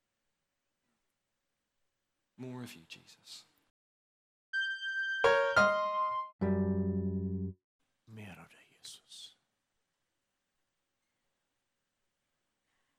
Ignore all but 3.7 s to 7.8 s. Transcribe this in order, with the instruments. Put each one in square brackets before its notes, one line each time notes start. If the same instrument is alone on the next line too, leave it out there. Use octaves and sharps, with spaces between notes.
[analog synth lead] G6
[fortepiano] A#4 C#5
[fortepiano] D#5 F6 [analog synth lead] C6
[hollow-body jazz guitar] F#2 G3